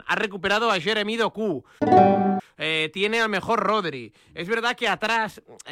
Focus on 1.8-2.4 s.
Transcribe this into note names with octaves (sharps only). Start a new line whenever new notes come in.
D4
B3
F#4
G3